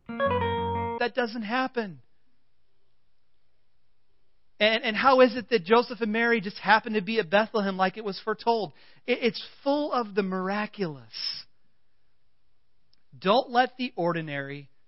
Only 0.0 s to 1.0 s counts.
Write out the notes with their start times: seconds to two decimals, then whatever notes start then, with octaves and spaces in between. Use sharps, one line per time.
0.09 A#3
0.20 C#5
0.26 F#2 B4
0.41 A#3 A#4
0.57 F#2
0.75 A#3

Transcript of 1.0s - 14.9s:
That doesn't happen. And, and how is it that Joseph and Mary just happened to be at Bethlehem like it was foretold? It, it's full of the miraculous. Don't let the ordinary